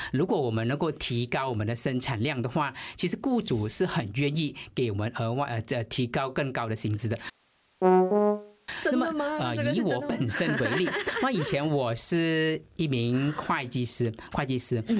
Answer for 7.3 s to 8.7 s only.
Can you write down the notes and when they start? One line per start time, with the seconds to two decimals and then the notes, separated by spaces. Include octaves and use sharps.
7.82 F#3
8.11 G#3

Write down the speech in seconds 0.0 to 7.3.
如果我们能够提高我们的生产量的话，其实雇主是很愿意给我们额外呃呃提高更高的薪资的。